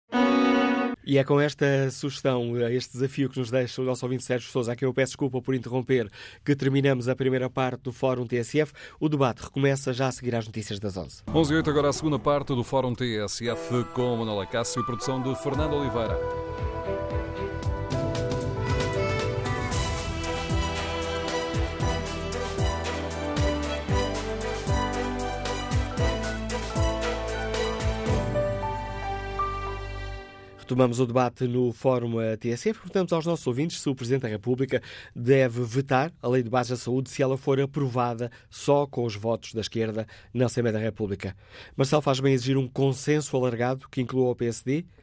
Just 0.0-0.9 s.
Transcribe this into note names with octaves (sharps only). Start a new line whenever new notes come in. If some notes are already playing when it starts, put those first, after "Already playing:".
A#3 B3 C#4 F#4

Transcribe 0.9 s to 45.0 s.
E é com esta sugestão, este desafio que nos deixa o nosso ouvinte Sérgio Sousa, a quem eu peço desculpa por interromper, que terminamos a primeira parte do Fórum TSF. O debate recomeça já a seguir às notícias das 11. 11 e 8, agora a segunda parte do Fórum TSF com Manuela Cássio, produção de Fernando Oliveira. Retomamos o debate no Fórum TSF. Perguntamos aos nossos ouvintes se o Presidente da República deve vetar a Lei de Base da Saúde se ela for aprovada só com os votos da esquerda na Assembleia da República. Marcelo faz bem exigir um consenso alargado que inclua o PSD.